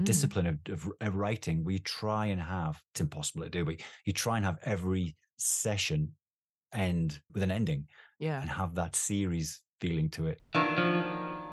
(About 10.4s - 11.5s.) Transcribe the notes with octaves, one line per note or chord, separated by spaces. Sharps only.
D#3 E3 F#3 A#3 D4
F3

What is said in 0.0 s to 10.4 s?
discipline of, of, of writing, we try and have. It's impossible to do, but you try and have every session end with an ending Yeah. and have that series feeling to it.